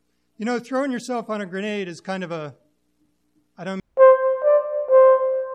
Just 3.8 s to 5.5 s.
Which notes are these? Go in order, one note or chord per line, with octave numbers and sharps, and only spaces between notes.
C5
D5
C5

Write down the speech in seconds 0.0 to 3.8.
You know, throwing yourself on a grenade is kind of a, I don't